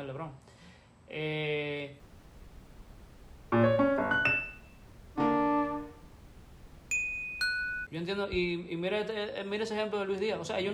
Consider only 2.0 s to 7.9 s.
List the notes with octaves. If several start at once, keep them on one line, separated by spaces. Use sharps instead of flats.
A#2
C#5
C#4
G1
F#6
E7
D3 A#3 D4
D#7
F#6